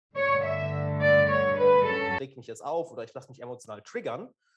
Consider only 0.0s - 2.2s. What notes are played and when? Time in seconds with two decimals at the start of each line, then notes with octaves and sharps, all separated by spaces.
0.15 G2 D3 A3 C#5
0.44 E5
1.01 D5
1.29 C#5
1.57 B4
1.85 G2 F#3 C#4 A4